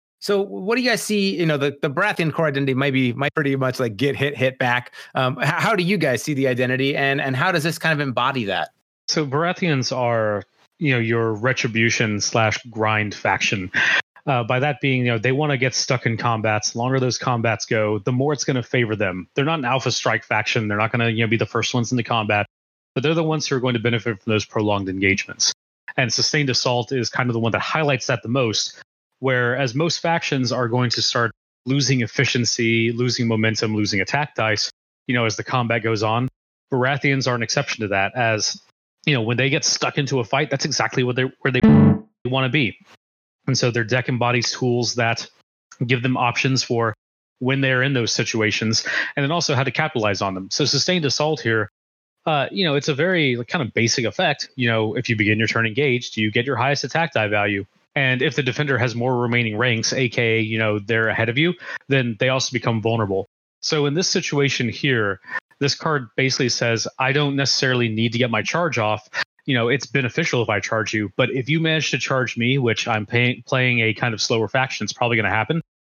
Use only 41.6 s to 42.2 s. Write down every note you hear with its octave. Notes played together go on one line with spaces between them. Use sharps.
G2 D3 A3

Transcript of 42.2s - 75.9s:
want to be. And so their deck embodies tools that give them options for when they're in those situations, and then also how to capitalize on them. So sustained assault here uh, you know, it's a very kind of basic effect. You know, if you begin your turn engaged, you get your highest attack die value. And if the defender has more remaining ranks, aka, you know, they're ahead of you, then they also become vulnerable. So in this situation here, this card basically says, I don't necessarily need to get my charge off. You know, it's beneficial if I charge you, but if you manage to charge me, which I'm pay- playing a kind of slower faction, it's probably going to happen.